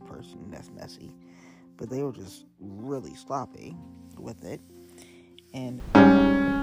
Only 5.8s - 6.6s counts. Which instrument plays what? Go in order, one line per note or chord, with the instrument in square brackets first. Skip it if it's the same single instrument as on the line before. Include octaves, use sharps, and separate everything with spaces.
[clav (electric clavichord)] G#2 G3 [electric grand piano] C#4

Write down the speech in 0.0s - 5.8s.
person that's messy, but they were just really sloppy with it. And